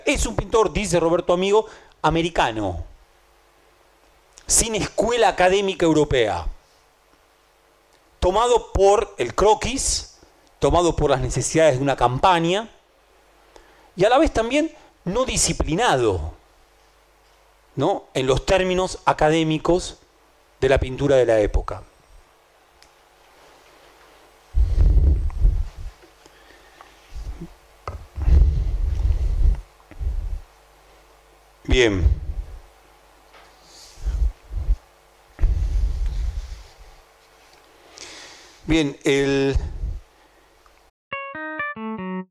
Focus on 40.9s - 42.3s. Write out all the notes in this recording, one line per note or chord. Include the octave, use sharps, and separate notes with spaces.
C#5
D#4
D5
A3
F#3